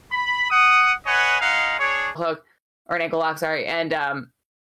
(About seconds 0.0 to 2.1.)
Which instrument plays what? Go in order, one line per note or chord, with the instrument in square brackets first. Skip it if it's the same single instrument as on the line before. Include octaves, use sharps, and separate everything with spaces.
[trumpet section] B5
F#5 D#6
B4 C#5 D#5 F#5 G#5
G#3 D#4 F5 F#5
D4 G#4 C#5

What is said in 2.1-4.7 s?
hook or an ankle lock. Sorry, and um,